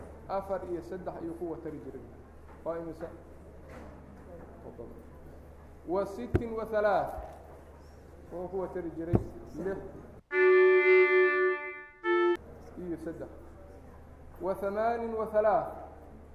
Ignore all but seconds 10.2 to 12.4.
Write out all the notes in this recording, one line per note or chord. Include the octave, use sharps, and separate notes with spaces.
D4 F#4
F4 A4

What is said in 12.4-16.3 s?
iyo saddex wa hamaanin wa halaaث